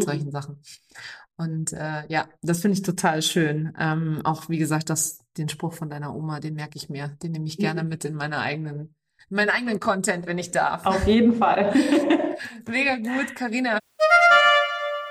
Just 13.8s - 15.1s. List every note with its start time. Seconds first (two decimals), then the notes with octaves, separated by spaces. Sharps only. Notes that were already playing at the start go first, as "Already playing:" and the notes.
14.00 D#5
14.10 F5
14.20 F5
14.30 D5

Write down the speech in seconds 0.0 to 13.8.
solchen Sachen. Und äh, ja, das finde ich total schön. Ähm, auch wie gesagt, das, den Spruch von deiner Oma, den merke ich mir, den nehme ich gerne mhm. mit in meine eigenen meinen eigenen Content, wenn ich darf. Auf jeden Fall. Mega gut, Karina.